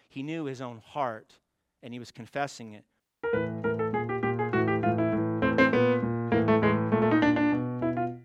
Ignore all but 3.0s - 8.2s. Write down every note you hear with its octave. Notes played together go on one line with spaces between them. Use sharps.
A#4
A2 E3 B4
A2 E3 A#4
A4
A#2 G#4
G4
A#2 G4
G#4
A2 E3 F#4
G4
A2 E3 F4
E4
A2 E3
A2 E3 C4
C4
A#2 B3
A#2
A2 E3 A#3
A3
A2 E3 G#3
A#2 A3
A3
D#4
A#2 D4
D4
B2
B2 E4
F4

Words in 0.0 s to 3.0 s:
He knew his own heart, and he was confessing it